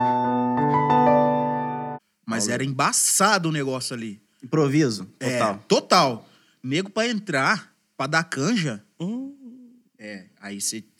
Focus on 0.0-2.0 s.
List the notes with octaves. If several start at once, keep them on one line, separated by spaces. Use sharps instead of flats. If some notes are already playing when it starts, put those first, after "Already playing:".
Already playing: B2 A5
B3
D3 A5
B5
B3 A5
D5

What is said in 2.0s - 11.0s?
Mas Olha. era embaçado o negócio ali. Improviso, É, total. total. Nego pra entrar, pra dar canja. É, aí você